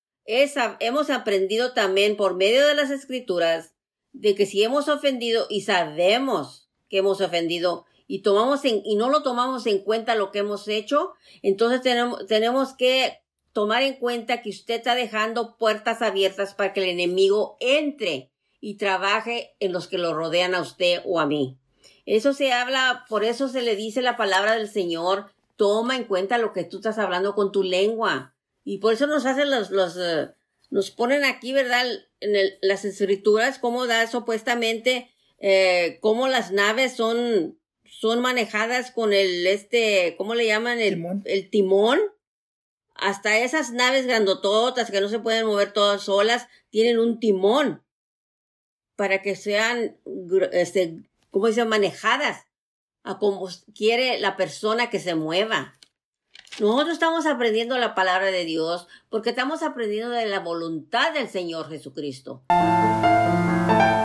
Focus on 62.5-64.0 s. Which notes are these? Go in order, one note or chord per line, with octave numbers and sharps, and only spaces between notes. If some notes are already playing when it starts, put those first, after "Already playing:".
Already playing: F3 F5 A5
A2
A3
A2 F5
F3
A2
A3 A5
G5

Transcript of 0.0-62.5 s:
hemos aprendido también por medio de las escrituras de que si hemos ofendido y sabemos que hemos ofendido y tomamos en, y no lo tomamos en cuenta lo que hemos hecho, entonces tenemos, tenemos que tomar en cuenta que usted está dejando puertas abiertas para que el enemigo entre y trabaje en los que lo rodean a usted o a mí. Eso se habla, por eso se le dice la palabra del Señor, toma en cuenta lo que tú estás hablando con tu lengua. Y por eso nos hacen los, los, eh, nos ponen aquí, ¿verdad? En las escrituras, cómo da supuestamente, eh, cómo las naves son, son manejadas con el, este, ¿cómo le llaman? El timón. El timón. Hasta esas naves grandototas que no se pueden mover todas solas, tienen un timón para que sean, este, ¿cómo dicen? Manejadas a como quiere la persona que se mueva. Nosotros estamos aprendiendo la palabra de Dios porque estamos aprendiendo de la voluntad del Señor Jesucristo.